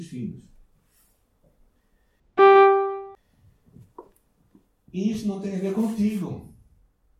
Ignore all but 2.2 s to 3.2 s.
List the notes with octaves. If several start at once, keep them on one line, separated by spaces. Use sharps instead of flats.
G4